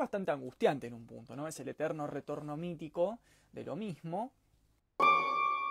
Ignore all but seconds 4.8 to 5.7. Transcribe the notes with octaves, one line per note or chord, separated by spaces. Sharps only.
C#6 D6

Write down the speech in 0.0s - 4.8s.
bastante angustiante en un punto, ¿no? Es el eterno retorno mítico de lo mismo.